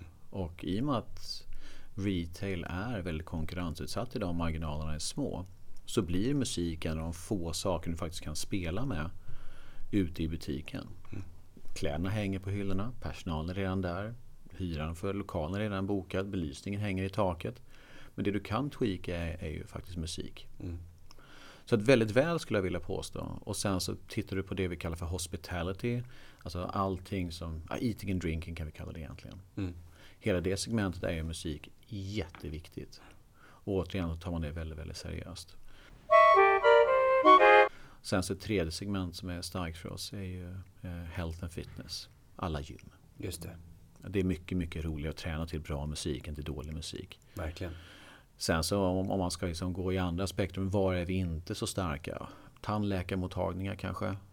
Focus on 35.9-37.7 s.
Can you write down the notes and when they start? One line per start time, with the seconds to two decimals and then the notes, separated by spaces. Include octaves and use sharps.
36.10 D#5 E5 C#6
36.36 G4 A4
36.63 A#4 D5 B5 F6
36.85 C5
37.24 D#4 F#4 C6 C#6
37.39 F4 G#4 C5 D#5